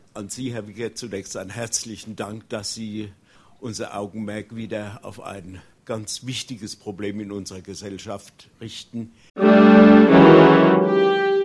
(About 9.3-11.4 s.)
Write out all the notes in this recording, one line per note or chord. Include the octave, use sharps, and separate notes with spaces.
G3 A3 D4
D#3 E3 F#3 G#3 C#4 G4
G4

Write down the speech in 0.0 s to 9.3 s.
an Sie, Herr Wickert, zunächst einen herzlichen Dank, dass Sie unser Augenmerk wieder auf ein ganz wichtiges Problem in unserer Gesellschaft richten,